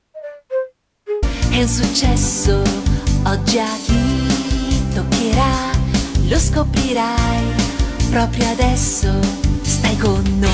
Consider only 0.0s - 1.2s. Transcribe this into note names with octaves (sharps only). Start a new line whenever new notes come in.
D#5
D5
C5
G#4